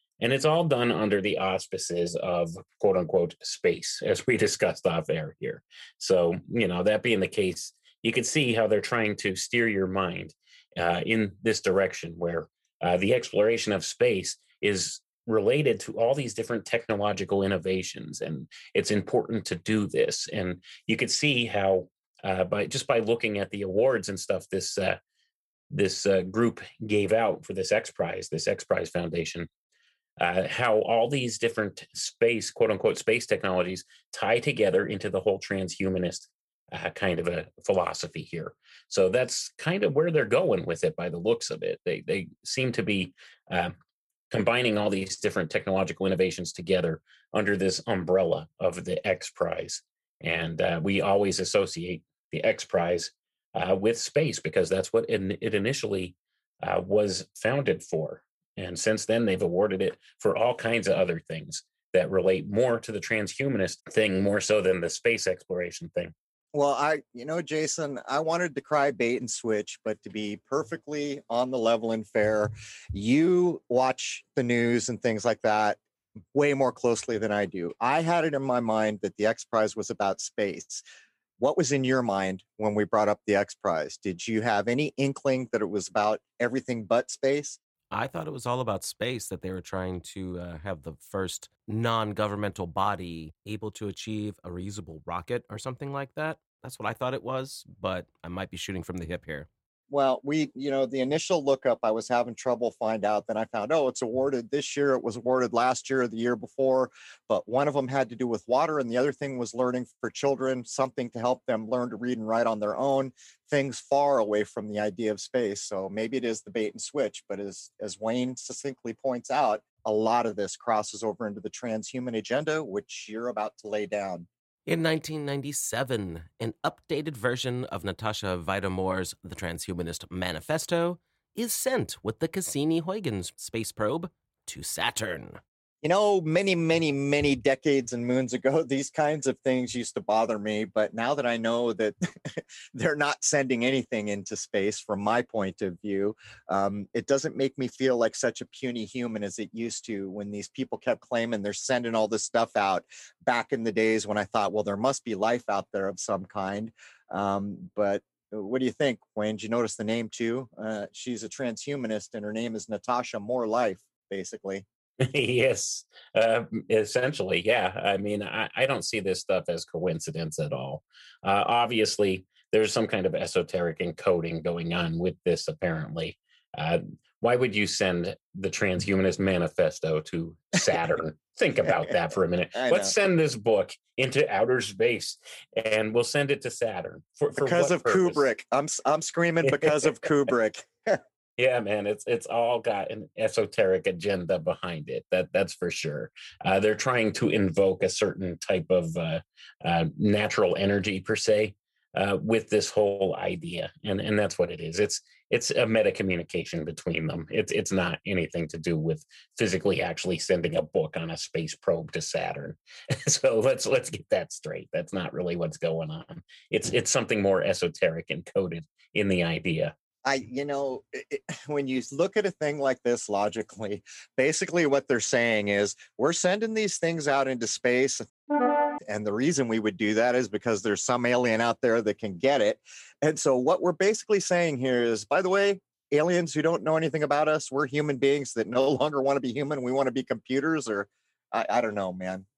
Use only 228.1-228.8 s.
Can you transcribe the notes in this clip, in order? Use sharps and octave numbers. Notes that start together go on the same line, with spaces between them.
D4
B3
D4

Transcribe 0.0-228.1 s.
And it's all done under the auspices of quote unquote space, as we discussed off air here. So, you know, that being the case, you can see how they're trying to steer your mind uh, in this direction where uh, the exploration of space is related to all these different technological innovations. And it's important to do this. And you could see how uh, by just by looking at the awards and stuff this uh, this uh, group gave out for this X Prize, this X Prize Foundation, uh, how all these different space, quote unquote, space technologies tie together into the whole transhumanist uh, kind of a philosophy here. So that's kind of where they're going with it by the looks of it. They they seem to be um, combining all these different technological innovations together under this umbrella of the X Prize. And uh, we always associate the X Prize uh, with space because that's what it, it initially uh, was founded for. And since then, they've awarded it for all kinds of other things that relate more to the transhumanist thing more so than the space exploration thing. Well, I, you know, Jason, I wanted to cry bait and switch, but to be perfectly on the level and fair, you watch the news and things like that way more closely than I do. I had it in my mind that the X Prize was about space. What was in your mind when we brought up the X Prize? Did you have any inkling that it was about everything but space? I thought it was all about space, that they were trying to uh, have the first non governmental body able to achieve a reusable rocket or something like that. That's what I thought it was, but I might be shooting from the hip here. Well, we, you know, the initial lookup, I was having trouble find out. Then I found, oh, it's awarded this year. It was awarded last year or the year before. But one of them had to do with water, and the other thing was learning for children, something to help them learn to read and write on their own. Things far away from the idea of space. So maybe it is the bait and switch. But as as Wayne succinctly points out, a lot of this crosses over into the transhuman agenda, which you're about to lay down. In 1997, an updated version of Natasha Vita-More's The Transhumanist Manifesto is sent with the Cassini-Huygens space probe to Saturn. You know, many, many, many decades and moons ago, these kinds of things used to bother me. But now that I know that they're not sending anything into space from my point of view, um, it doesn't make me feel like such a puny human as it used to when these people kept claiming they're sending all this stuff out back in the days when I thought, well, there must be life out there of some kind. Um, but what do you think, Wayne? Did you notice the name too? Uh, she's a transhumanist and her name is Natasha More Life, basically. Yes, uh, essentially, yeah. I mean, I, I, don't see this stuff as coincidence at all. Uh, obviously, there's some kind of esoteric encoding going on with this, apparently. Uh, why would you send the Transhumanist Manifesto to Saturn? Think about that for a minute. Let's send this book into outer space, and we'll send it to Saturn for, for because of purpose? Kubrick. I'm I'm screaming because of Kubrick. Yeah, man, it's it's all got an esoteric agenda behind it. That that's for sure. Uh, they're trying to invoke a certain type of uh, uh, natural energy per se uh, with this whole idea, and and that's what it is. It's it's a meta communication between them. It's it's not anything to do with physically actually sending a book on a space probe to Saturn. so let's let's get that straight. That's not really what's going on. It's it's something more esoteric encoded in the idea. I, you know, it, when you look at a thing like this logically, basically what they're saying is we're sending these things out into space.